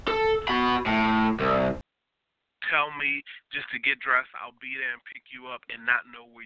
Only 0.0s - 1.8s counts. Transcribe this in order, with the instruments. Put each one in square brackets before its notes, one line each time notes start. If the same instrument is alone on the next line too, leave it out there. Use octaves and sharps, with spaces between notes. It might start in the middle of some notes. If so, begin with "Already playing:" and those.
[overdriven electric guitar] A4
F#4 B5
A2
C2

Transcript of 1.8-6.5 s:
Tell me just to get dressed, I'll be there and pick you up and not know where